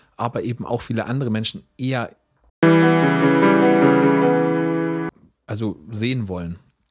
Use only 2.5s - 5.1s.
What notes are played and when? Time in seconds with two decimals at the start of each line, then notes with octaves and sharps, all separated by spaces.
2.63 E3 G3
2.82 B3
3.02 C#3
3.22 C#3
3.42 G3
3.62 B3
3.82 C#3
4.02 C#3
4.22 B3